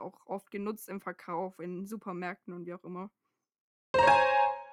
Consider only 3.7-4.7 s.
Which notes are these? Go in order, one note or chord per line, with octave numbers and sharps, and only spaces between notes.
C5 C#5 G#5 A#5